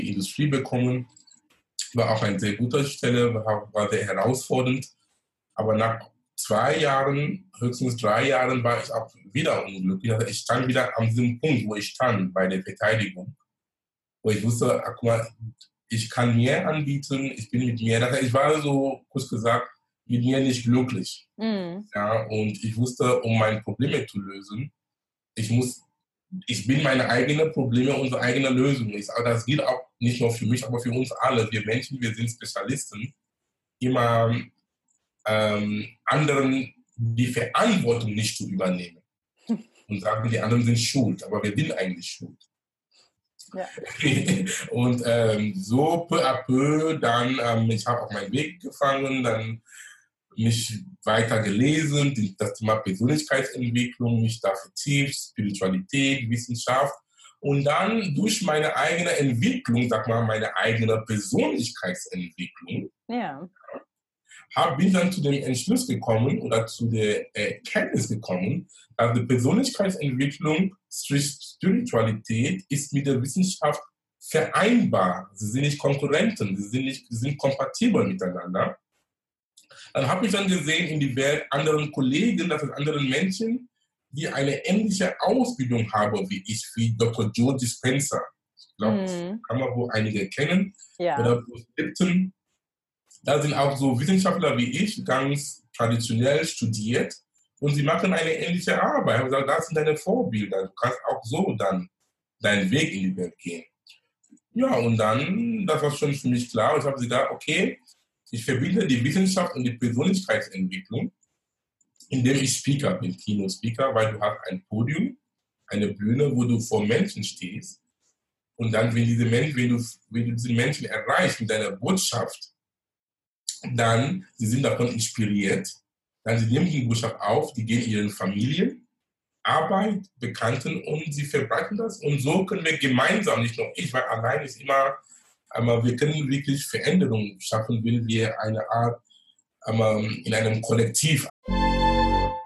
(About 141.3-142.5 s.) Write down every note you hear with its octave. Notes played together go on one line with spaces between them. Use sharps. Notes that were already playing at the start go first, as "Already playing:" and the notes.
F#1 C5 A5